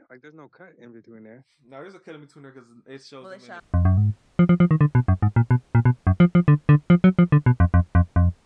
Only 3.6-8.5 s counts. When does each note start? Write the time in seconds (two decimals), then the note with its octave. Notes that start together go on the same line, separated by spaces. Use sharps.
3.74 F2
3.85 F#2
3.97 G#2
4.39 F3
4.49 F3
4.60 F3
4.71 D#3
4.81 D3
4.95 B2
5.08 F#2
5.22 G#2
5.36 A#2
5.51 B2
5.75 A#2
5.85 B2
6.07 F#2
6.20 F3
6.35 F3
6.48 D3
6.69 D3
6.90 F3
7.04 F#3
7.19 F3
7.32 D3
7.46 B2
7.60 F2
7.74 F2
7.95 F2
8.16 F2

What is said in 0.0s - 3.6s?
Like there's no cut in between there. No, there's a cut in between there because it shows Well, them they in the